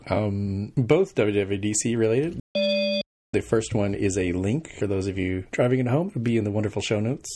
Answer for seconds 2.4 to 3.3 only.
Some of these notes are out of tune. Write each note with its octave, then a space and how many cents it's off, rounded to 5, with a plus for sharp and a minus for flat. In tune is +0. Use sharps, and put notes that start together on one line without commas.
G#3 +0 D5 -10